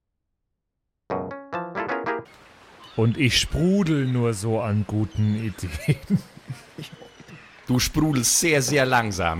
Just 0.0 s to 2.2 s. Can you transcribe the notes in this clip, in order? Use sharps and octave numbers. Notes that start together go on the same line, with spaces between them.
C#2 F#2 B2
C#4
E3 F3 A5
G3 A#3 E4 F4 A4
B3 C#4 E4 F4 G#4 A#4
A#3 E4 G4 G#4 A#4